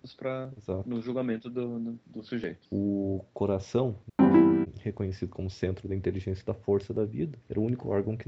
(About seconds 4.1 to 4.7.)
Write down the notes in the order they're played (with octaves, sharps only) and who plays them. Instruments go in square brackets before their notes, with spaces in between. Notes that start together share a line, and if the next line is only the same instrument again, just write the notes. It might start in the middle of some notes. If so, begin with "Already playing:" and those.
[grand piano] G2 E3 G3 B3 [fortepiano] C4
[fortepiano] E4